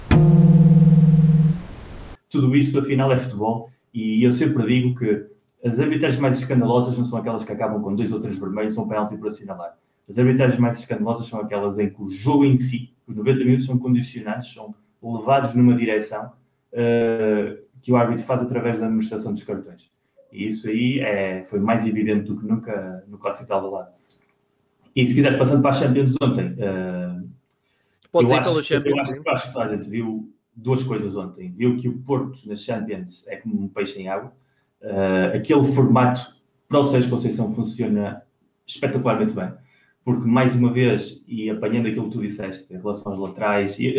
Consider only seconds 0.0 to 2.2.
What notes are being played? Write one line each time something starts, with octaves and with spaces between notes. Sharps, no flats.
D#3 F3